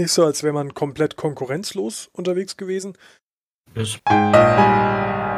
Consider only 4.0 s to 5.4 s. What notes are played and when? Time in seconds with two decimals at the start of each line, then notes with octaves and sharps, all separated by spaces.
4.07 G#5
4.10 G#2 G5
4.33 A#1 D#5
4.58 G3 G#5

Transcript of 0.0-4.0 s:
nicht so, als wäre man komplett konkurrenzlos unterwegs gewesen. Es